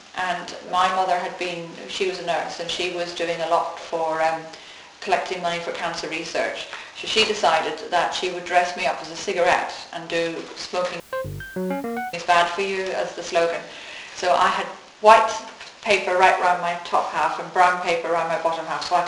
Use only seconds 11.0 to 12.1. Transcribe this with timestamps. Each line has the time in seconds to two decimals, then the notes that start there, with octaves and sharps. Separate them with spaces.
11.13 C5
11.24 G1
11.40 G6
11.56 F#3
11.70 C#4
11.84 A#3
11.97 F#5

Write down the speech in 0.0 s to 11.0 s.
and my mother had been, she was a nurse and she was doing a lot for um, collecting money for cancer research. So she decided that she would dress me up as a cigarette and do smoking